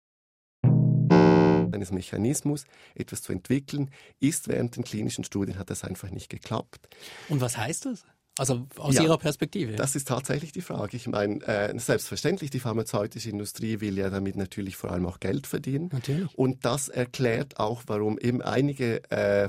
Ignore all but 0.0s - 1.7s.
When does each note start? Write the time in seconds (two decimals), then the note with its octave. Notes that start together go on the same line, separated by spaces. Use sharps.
0.64 B2 D#3 G#3
1.10 A1 D#2 F3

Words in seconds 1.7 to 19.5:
eines Mechanismus etwas zu entwickeln, ist während den klinischen Studien hat das einfach nicht geklappt. Und was heißt das? Also aus ja, Ihrer Perspektive? Das ist tatsächlich die Frage. Ich meine, äh, selbstverständlich, die pharmazeutische Industrie will ja damit natürlich vor allem auch Geld verdienen. Natürlich. Und das erklärt auch, warum eben einige äh,